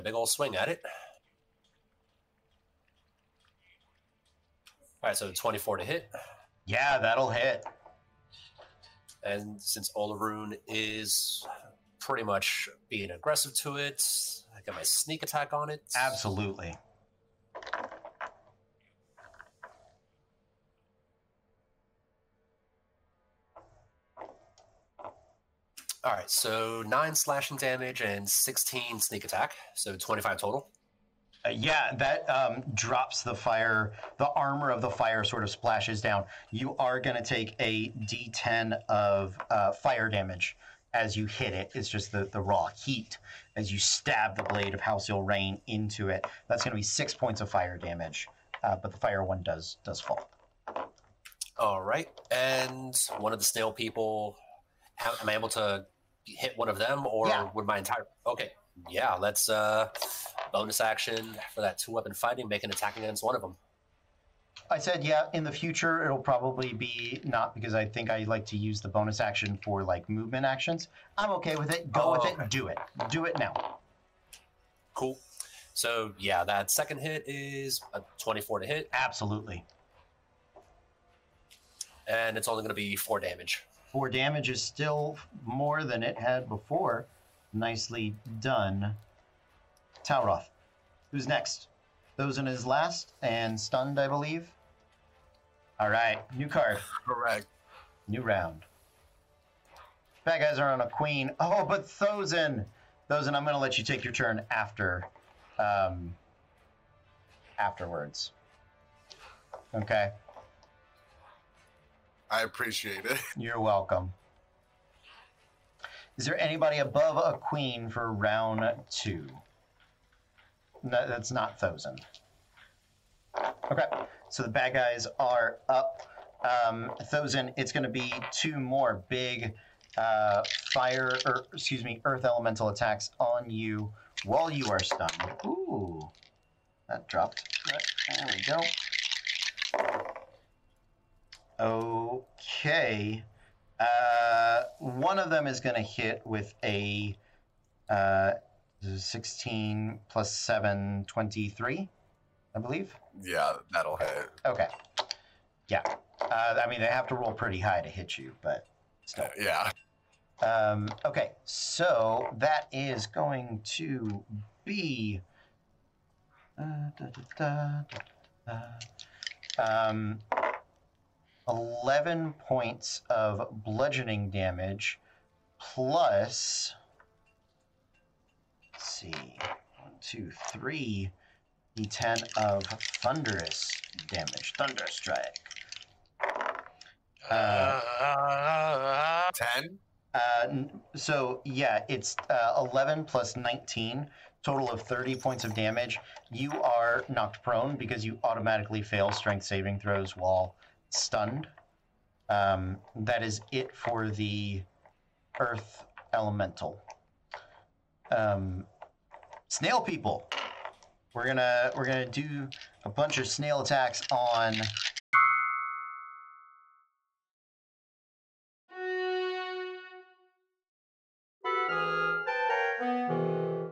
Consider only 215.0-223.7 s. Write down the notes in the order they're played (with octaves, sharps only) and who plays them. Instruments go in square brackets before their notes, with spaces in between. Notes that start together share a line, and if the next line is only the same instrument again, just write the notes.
[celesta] C#6 D#6 E6 F#6 C7 C#7
[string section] F#4
[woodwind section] F#4 G4 A4 B4 F#5 B5
D2 E3 G#4 F6
B4 C5 G5 A5
A#4 B4 C#5 F5 G5 A#5
B3
F2 C3 D#3 E3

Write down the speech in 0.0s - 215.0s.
a big old swing at it. All right, so 24 to hit. Yeah, that'll hit. And since Olaroon is pretty much being aggressive to it, I got my sneak attack on it. Absolutely. All right, so nine slashing damage and 16 sneak attack, so 25 total. Uh, yeah, that um, drops the fire. The armor of the fire sort of splashes down. You are going to take a d10 of uh, fire damage as you hit it. It's just the, the raw heat as you stab the blade of Halcyon Rain into it. That's going to be six points of fire damage, uh, but the fire one does does fall. All right, and one of the snail people, how, am I able to hit one of them, or Yeah. would my entire? Okay, yeah, let's uh, bonus action for that two weapon fighting, make an attack against one of them. I said, yeah, in the future it'll probably be not because I think I like to use the bonus action for like movement actions. I'm okay with it. Go Oh, with okay. it. Do it. Do it now. Cool. So yeah, that second hit is a twenty-four to hit, Absolutely. and it's only going to be four damage. Four damage is still more than it had before. Nicely done. Talroth. Who's next? Thosin is last and stunned, I believe. All right, new card, Correct. new round. Bad guys are on a queen. Oh, but Thosin, Thosin, I'm going to let you take your turn after, um, afterwards. Okay, I appreciate it. you're welcome. Is there anybody above a queen for round two? No, that's not Thosin. Okay, so the bad guys are up. Um, it's going to be two more big uh, fire, or excuse me, earth elemental attacks on you while you are stunned. Ooh, that dropped. There we go. Okay. Uh, one of them is going to hit with a uh, 16 plus 7, 23, I believe. Yeah, that'll hit. Okay. Yeah. Uh, I mean, they have to roll pretty high to hit you, but still. Yeah. Um, okay, so that is going to be. Uh, da, da, da. Um, 11 points of bludgeoning damage plus. Let's see. One, two, three. D10 of thunderous damage. Thunder strike. Uh, 10? Uh, so yeah, it's uh, 11 plus 19, total of 30 points of damage. You are knocked prone because you automatically fail strength saving throws while stunned. Um, that is it for the earth elemental. Um, snail people. We're gonna we're gonna do a bunch of snail attacks on